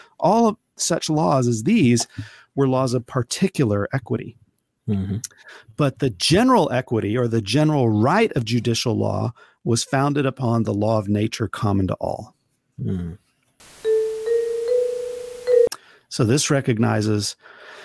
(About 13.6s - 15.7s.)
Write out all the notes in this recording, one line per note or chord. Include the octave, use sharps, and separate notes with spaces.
A4
A#4
B4
B4
A#4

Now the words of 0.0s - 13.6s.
All of such laws as these were laws of particular equity. Mm-hmm. But the general equity or the general right of judicial law was founded upon the law of nature common to all. Mm.